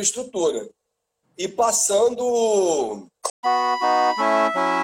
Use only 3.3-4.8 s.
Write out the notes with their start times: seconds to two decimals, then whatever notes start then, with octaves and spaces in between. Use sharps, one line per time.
3.44 B3 F#4 B5
3.81 B3 D#4 F#4
4.17 A3 C#4 E4 E5
4.55 F#3 C#4 E4